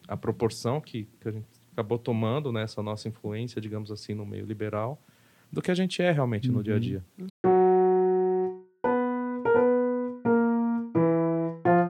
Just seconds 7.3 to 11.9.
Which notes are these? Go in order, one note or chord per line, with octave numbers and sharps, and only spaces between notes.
F#3 F#4
B3 B4
A#4
B3 B4
A#3 A#4
E3 E4
F3 F4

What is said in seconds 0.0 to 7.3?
A proporção que, que a gente acabou tomando nessa nossa influência, digamos assim, no meio liberal, do que a gente é realmente no dia a dia.